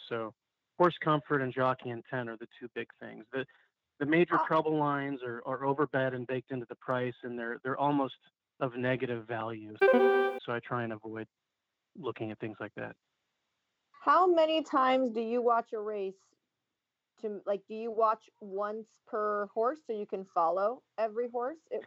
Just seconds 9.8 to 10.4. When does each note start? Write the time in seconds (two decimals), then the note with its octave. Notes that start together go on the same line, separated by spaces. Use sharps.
9.82 G4
9.88 C5
9.93 B3
9.99 G4